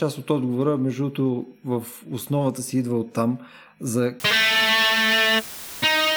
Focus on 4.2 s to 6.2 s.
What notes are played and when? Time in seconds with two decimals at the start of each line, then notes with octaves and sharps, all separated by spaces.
4.25 G#3
4.31 A3
5.83 D#4